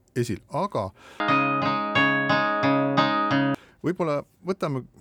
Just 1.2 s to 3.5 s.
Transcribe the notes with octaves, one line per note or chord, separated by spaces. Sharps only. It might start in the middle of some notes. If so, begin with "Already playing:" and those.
Already playing: G#3 D#4 F5
C#3 D#5
G#3 D#4
C#3 C#5
G#3 D#4
C#3
G#3 D#4
C#3